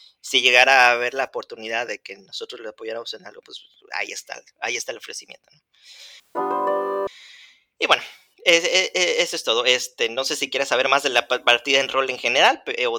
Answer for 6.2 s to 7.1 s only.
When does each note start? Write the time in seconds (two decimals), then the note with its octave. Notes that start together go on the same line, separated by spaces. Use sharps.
6.35 G3 B3 D4 F4 B4
6.51 C5
6.67 D5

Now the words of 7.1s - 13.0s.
Y bueno, e, e, eso es todo. Este, no sé si quieres saber más de la partida en rol en general o